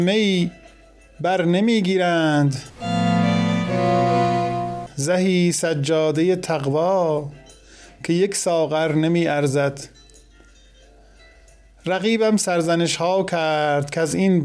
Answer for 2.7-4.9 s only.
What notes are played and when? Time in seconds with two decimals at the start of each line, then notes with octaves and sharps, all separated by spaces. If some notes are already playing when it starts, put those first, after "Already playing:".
2.80 A2 F3 B3 F5
3.24 D5
3.67 B2 F#3 B3 F4 C#5
4.09 B4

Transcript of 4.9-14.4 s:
زهی سجاده تقوا که یک ساغر نمی ارزد. رقیبم سرزنش ها کرد که از این